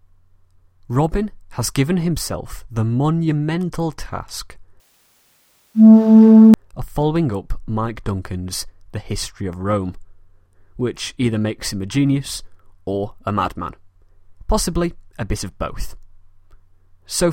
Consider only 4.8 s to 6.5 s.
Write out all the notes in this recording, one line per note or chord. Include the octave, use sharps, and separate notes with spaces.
A3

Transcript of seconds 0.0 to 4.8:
Robin has given himself the monumental task